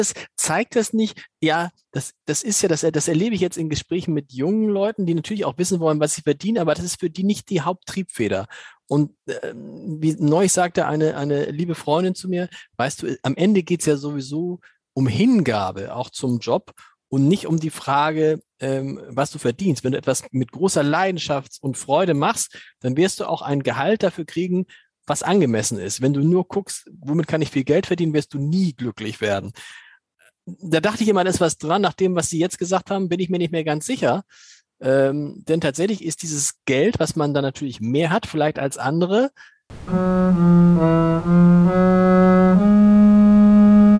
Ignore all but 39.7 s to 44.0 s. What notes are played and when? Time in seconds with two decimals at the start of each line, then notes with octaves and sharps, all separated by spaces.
39.89 F#3
40.35 F3
40.79 E3
41.23 F3
41.69 F#3
42.58 G#3